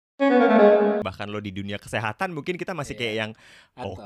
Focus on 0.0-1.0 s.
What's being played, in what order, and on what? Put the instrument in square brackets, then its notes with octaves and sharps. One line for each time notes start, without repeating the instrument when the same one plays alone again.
[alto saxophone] C#4
B3
A#3
A3
G#3